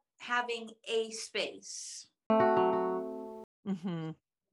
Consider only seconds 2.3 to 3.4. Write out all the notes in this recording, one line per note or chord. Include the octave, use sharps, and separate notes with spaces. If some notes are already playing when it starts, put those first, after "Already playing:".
Already playing: A3 C4
F#4
F#3
F#4